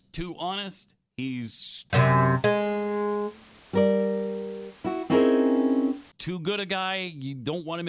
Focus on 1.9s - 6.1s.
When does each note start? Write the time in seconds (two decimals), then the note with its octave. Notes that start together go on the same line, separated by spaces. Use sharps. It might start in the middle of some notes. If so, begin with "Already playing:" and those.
1.93 F#2 C3
2.44 G#3
3.73 G3 A#4 D5
4.84 E4 F#4
5.10 C4 C#4 D#4 E4 G#4 A#4